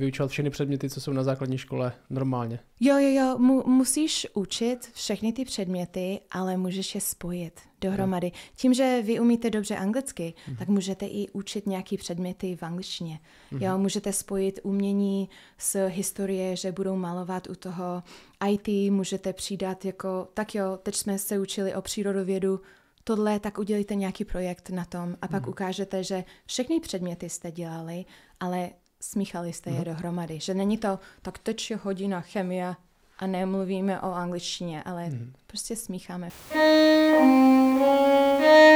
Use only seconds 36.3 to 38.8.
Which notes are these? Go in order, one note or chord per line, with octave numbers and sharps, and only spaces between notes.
D#4
C4
C#4
D#4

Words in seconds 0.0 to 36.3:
vyučovat všechny předměty, co jsou na základní škole normálně? Jo, jo, jo, mu, musíš učit všechny ty předměty, ale můžeš je spojit dohromady. Hmm. Tím, že vy umíte dobře anglicky, hmm. tak můžete i učit nějaký předměty v angličtině. Hmm. Jo, můžete spojit umění s historie, že budou malovat u toho IT, můžete přidat jako, tak jo, teď jsme se učili o přírodovědu, tohle, tak udělíte nějaký projekt na tom a pak mm. ukážete, že všechny předměty jste dělali, ale smíchali jste je mm. dohromady. Že není to, tak teď je hodina chemie a nemluvíme o angličtině, ale mm. prostě smícháme